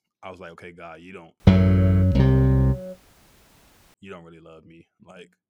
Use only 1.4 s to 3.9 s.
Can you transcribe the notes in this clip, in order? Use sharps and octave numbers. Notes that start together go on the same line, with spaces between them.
A1 F#2 A2 F#3
C2 C3